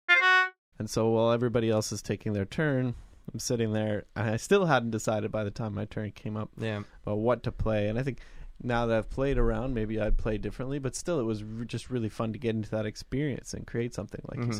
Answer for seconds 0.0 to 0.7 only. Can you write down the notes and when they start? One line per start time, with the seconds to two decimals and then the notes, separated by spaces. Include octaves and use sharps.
0.09 F4
0.15 C5
0.21 F#4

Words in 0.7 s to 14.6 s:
And so while everybody else is taking their turn, I'm sitting there, and I still hadn't decided by the time my turn came up Yeah. about what to play. And I think now that I've played around, maybe I'd play differently, but still, it was re- just really fun to get into that experience and create something, like you Mhm.